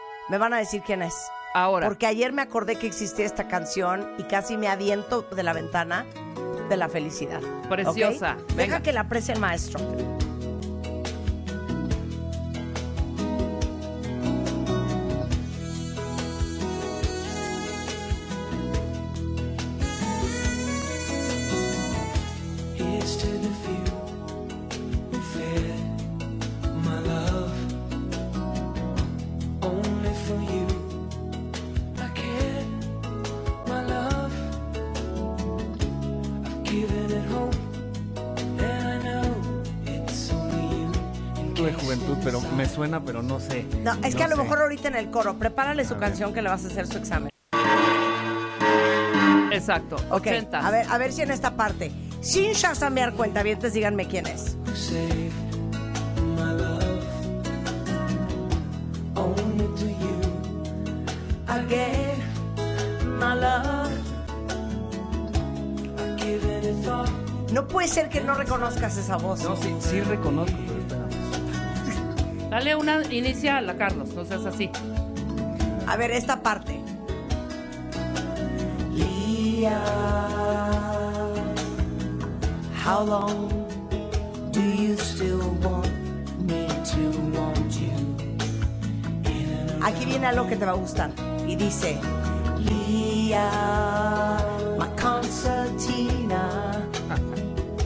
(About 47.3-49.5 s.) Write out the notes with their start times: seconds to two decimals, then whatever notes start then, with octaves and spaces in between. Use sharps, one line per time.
47.53 A2
47.64 G#2
47.76 A2
48.60 G#2
49.14 G2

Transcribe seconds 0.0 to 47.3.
me van a decir quién es. Ahora. Porque ayer me acordé que existía esta canción y casi me aviento de la ventana de la felicidad. Preciosa. ¿ok? Deja Venga. que la aprecie el maestro. Suena, pero no sé. No, es que a lo sé. mejor ahorita en el coro, prepárale su A ver. canción que le vas a hacer su examen.